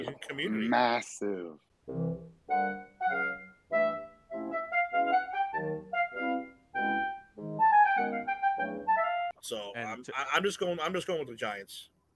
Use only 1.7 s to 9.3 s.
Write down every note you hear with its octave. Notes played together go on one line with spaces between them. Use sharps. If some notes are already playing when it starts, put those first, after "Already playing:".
C2 C3 E3
D2 D3 G3 A#3 F#5
F#5
C#2 C#3 F#3 F5
G2 E3 A3 E5
C3 F3 A3 C#4 E4 E5
E5
F5
B2 G#3 C#4 E4 F5
F5
F#5
G5
D#2 D#3 F#3 A5
F5
B2 G3 C4 E4 F5
C2 B2 G#3 C#4 E4 G5
G#2 D#3 G#3
A5
G#5
G5
F#2 D#3 G#3 B3 F#5
F5
G5
G5
E2 C#3 F#3 A3 D4 G5
A5
E5
F5